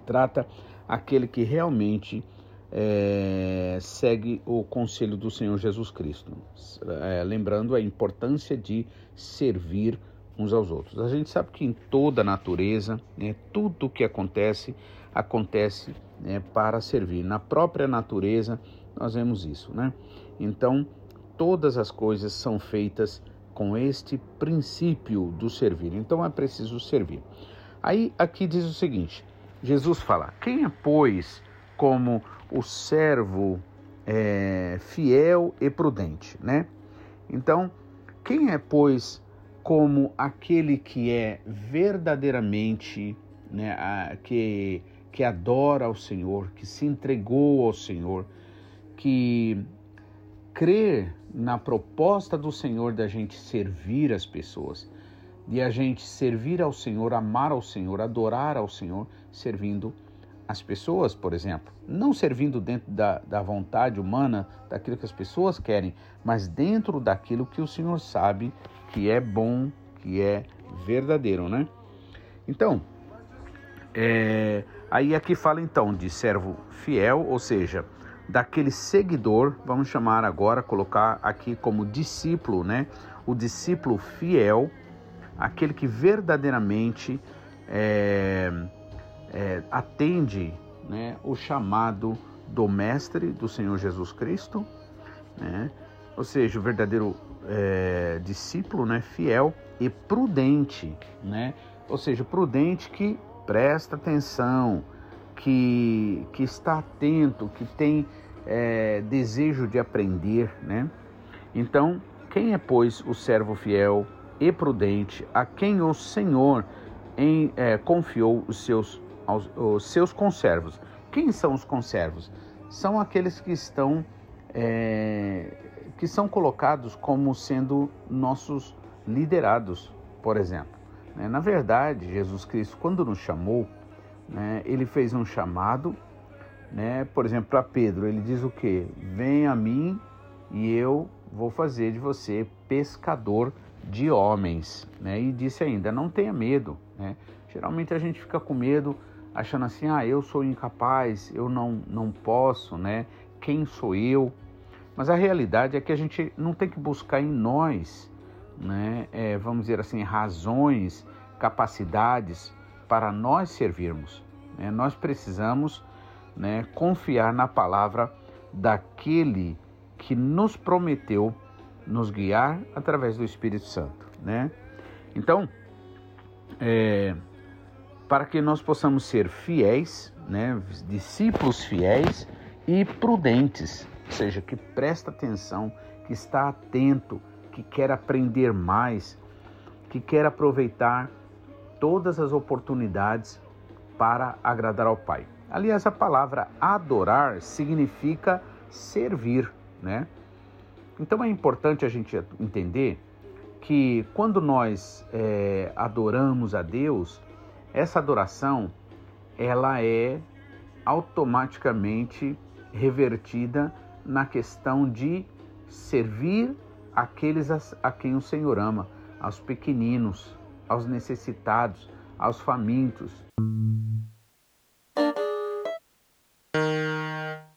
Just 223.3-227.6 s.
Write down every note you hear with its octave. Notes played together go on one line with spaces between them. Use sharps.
A2
A#3 D4 A#4 D5
D4 G#4
E5
D#3